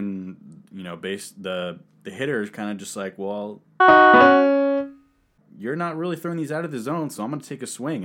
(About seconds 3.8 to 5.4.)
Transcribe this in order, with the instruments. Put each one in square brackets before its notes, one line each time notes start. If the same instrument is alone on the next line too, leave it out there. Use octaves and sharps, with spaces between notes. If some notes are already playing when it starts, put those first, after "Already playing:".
Already playing: [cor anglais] F#4
[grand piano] D#4
B3
C#4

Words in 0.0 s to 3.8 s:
and you know base the the hitter is kind of just like well